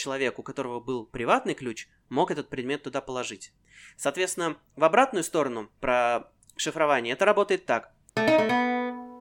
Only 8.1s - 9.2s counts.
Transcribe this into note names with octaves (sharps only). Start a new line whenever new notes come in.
A3
D#4
A3
B3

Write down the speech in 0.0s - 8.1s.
человек, у которого был приватный ключ, мог этот предмет туда положить. Соответственно, в обратную сторону про шифрование это работает так.